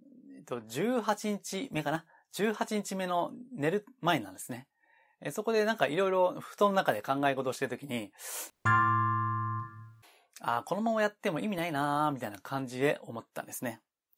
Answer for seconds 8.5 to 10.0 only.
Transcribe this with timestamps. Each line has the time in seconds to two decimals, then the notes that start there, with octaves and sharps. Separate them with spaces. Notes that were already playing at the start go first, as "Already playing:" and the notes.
8.65 A2 C6 D6 F6 G#6 A6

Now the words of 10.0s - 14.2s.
ああ、このままやっても意味ないなーみたいな感じで思ったんですね。